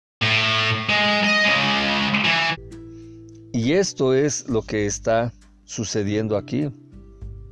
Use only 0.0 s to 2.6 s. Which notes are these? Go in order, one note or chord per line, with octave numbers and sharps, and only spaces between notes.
A2
G#3
D#5
C#3 G#3
E3